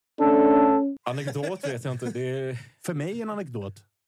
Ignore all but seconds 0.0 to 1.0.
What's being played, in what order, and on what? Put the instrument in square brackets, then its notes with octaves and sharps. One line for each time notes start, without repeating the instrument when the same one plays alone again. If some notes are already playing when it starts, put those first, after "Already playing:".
[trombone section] A3 A4 [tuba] C#4 [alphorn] D4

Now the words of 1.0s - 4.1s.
Anekdot vet jag inte. Är, För mig en anekdot.